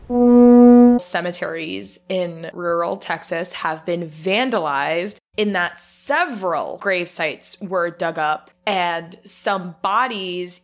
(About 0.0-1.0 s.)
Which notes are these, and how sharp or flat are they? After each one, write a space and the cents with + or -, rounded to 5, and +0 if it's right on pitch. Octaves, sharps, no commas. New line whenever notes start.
B3 -30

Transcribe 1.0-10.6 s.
cemeteries in rural Texas have been vandalized, in that several grave sites were dug up and some bodies